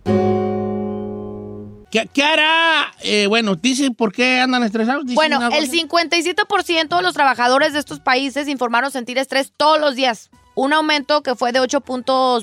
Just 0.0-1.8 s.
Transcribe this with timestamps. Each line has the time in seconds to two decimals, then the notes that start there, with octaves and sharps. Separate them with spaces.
0.06 G#2 G#3 F#4 C#5